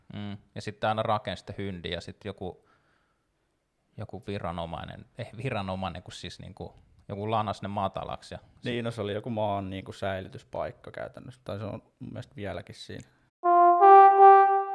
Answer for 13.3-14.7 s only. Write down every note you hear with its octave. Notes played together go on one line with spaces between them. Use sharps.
F4
G4
G4